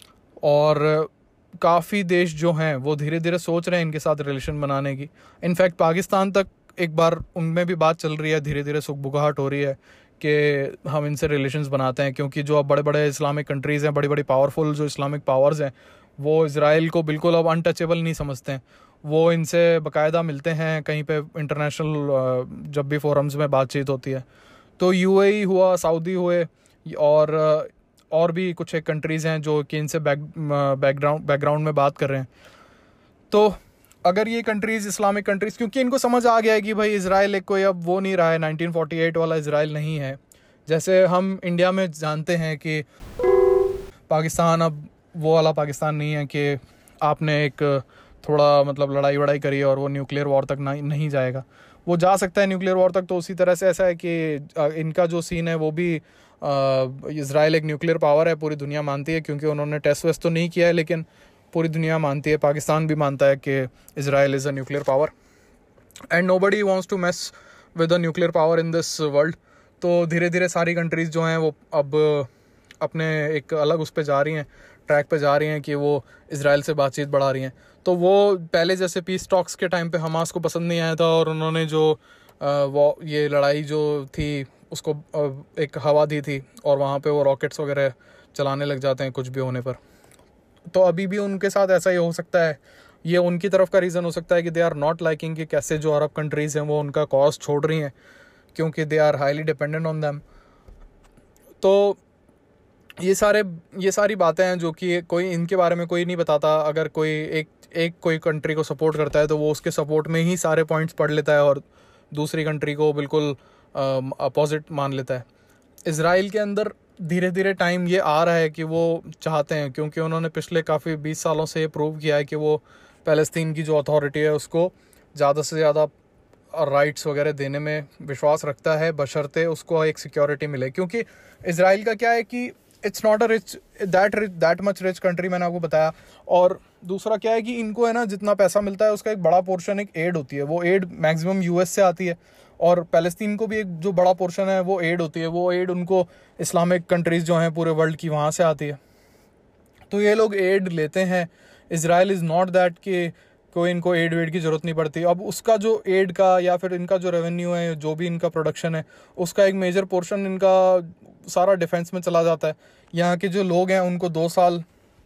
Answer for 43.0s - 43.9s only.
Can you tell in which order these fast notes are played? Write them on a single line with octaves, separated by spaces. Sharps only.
B4 F#4 G4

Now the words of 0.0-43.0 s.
और काफ़ी देश जो हैं, वो धीरे धीरे सोच रहे हैं इनके साथ रिलेशन बनाने की। इनफैक्ट पाकिस्तान तक एक बार उनमें भी बात चल रही है धीरे धीरे सुखबुगाहट हो रही है कि हम इनसे रिलेशंस बनाते हैं, क्योंकि जो अब बड़े बड़े इस्लामिक कंट्रीज़ हैं बड़ी बड़ी पावरफुल जो इस्लामिक पावर्स हैं, वो इसराइल को बिल्कुल अब अनटचेबल नहीं समझते हैं। वो इनसे बाकायदा मिलते हैं, कहीं पे इंटरनेशनल जब भी फोरम्स में बातचीत होती है। तो यू हुआ सऊदी हुए, और और भी कुछ एक कंट्रीज़ हैं जो कि इनसे बैक बैकग्राउंड बैकग्राउंड में बात कर रहे हैं। तो अगर ये कंट्रीज़ इस्लामिक कंट्रीज़ क्योंकि इनको समझ आ गया है कि भाई इसराइल एक कोई अब वो नहीं रहा है 1948 वाला इसराइल नहीं है। जैसे हम इंडिया में जानते हैं कि